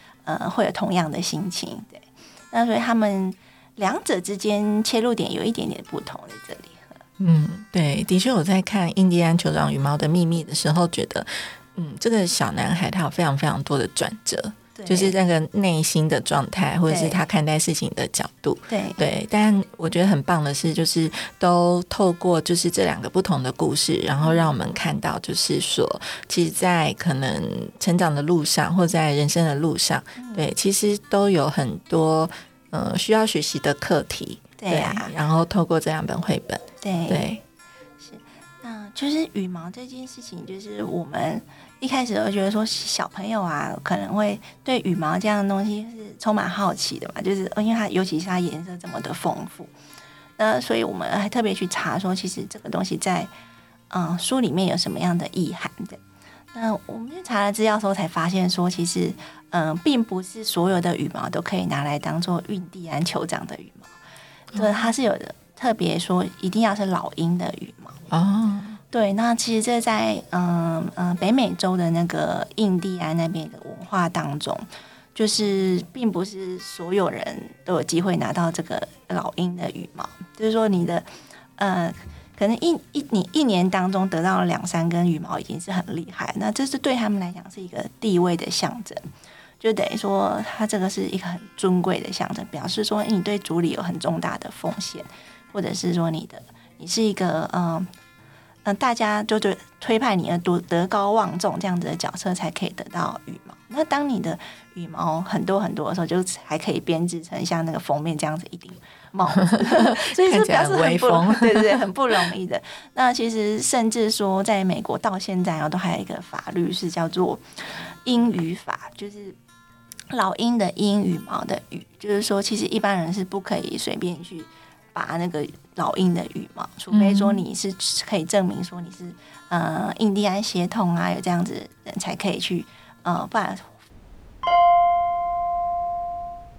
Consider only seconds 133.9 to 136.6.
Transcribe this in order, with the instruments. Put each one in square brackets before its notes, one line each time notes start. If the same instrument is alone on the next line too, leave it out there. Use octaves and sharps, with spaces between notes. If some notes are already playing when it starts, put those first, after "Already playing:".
[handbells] F5 C6